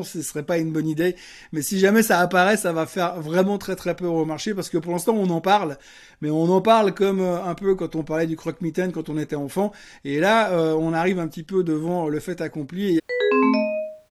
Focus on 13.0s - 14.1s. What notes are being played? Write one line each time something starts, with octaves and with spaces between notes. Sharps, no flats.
B4
G#4
C4
A3
D#5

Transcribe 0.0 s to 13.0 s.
ce serait pas une bonne idée, mais si jamais ça apparaît, ça va faire vraiment très très peur au marché parce que pour l'instant on en parle, mais on en parle comme euh, un peu quand on parlait du croque-mitaine quand on était enfant, et là euh, on arrive un petit peu devant le fait accompli et il y